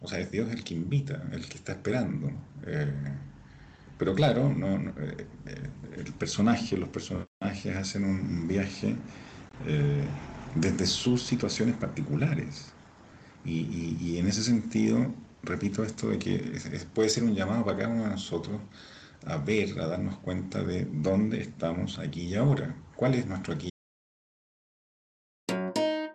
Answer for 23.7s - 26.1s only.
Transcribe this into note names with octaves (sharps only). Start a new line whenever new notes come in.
F#2
D#4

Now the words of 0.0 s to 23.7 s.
O sea, es Dios el que invita, el que está esperando. Eh, pero claro, no, eh, el personaje, los personajes hacen un viaje eh, desde sus situaciones particulares. Y, en ese sentido, repito esto de que puede ser un llamado para cada uno de nosotros a ver, a darnos cuenta de dónde estamos aquí y ahora, cuál es nuestro aquí